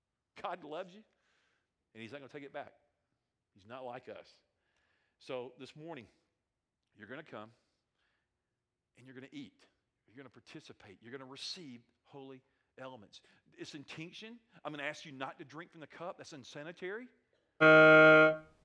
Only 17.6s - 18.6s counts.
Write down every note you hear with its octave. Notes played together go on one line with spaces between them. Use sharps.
D#3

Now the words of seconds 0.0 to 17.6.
God loves you and He's not going to take it back. He's not like us. So this morning, you're going to come and you're going to eat. You're going to participate. You're going to receive holy elements. It's intention. I'm going to ask you not to drink from the cup. That's unsanitary.